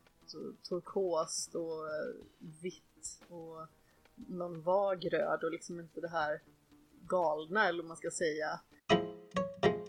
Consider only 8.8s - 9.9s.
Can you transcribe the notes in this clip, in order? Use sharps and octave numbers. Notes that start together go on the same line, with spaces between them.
F3 G#3 E4 D#6
C#5
C3 F3 G#3